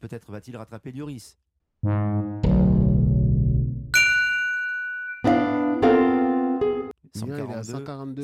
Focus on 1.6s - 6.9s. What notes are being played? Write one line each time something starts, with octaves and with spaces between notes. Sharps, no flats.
G#2
D1 B1
F#6 D7 F7
B3 D4 E4 D#5 F5
B3 C4 F4 A4 A#4 F5
G#4